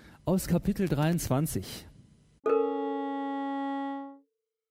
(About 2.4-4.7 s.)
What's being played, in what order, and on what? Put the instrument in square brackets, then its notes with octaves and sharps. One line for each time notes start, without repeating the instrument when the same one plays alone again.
[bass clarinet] C#4 [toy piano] A4 A#4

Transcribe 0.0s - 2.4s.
aus Kapitel 23.